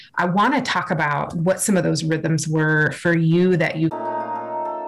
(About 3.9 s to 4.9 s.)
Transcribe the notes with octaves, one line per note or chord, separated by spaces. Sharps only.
A#2 A3 C#4 D#4
D#4
F4
A4
A4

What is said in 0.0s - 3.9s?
I want to talk about what some of those rhythms were for you that you